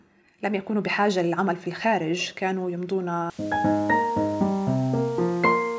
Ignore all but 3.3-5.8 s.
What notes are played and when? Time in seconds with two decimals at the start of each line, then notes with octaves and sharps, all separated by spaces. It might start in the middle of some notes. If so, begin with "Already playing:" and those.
3.39 G#2
3.52 G#5 G#6
3.64 G#2
3.89 A#3 A#5 A#6
4.16 G#2
4.41 G3
4.67 C3
4.93 A#3
5.18 F3
5.44 A#3 C6 C7